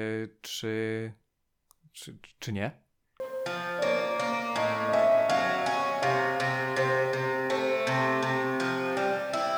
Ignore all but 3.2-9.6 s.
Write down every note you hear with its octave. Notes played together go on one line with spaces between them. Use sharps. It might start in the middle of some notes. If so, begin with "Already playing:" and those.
Already playing: C5
F3
D5
A#3 C#5
A#3
A2 D#5
D#5
C#4 E5
F#3 F5
C#4
C3 F5
C3
C3 C5
C3
A3 C5
C3
C3
F3
G3 D5
E4